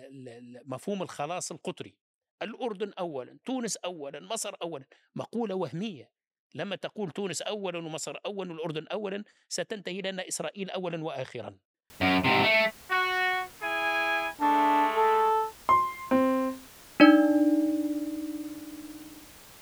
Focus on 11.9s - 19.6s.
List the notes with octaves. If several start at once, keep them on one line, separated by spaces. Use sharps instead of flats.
F#2
G#2 C3
A3
F#4
E4 G#4 G#5
G#3 A3 D4
A4
C6
C4
D4 D#4 D5